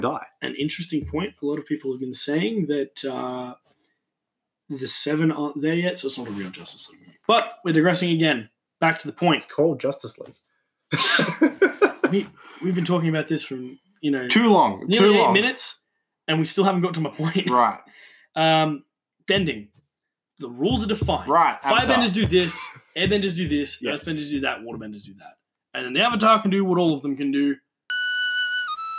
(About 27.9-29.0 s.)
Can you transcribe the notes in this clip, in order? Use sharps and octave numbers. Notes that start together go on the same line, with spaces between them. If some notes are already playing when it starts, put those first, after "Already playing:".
Already playing: F#6
D#6
E6